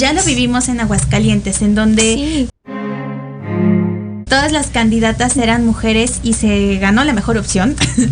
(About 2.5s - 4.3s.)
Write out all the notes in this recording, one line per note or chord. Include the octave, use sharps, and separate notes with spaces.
C#3 G#3 C4
G#2 F3 G#3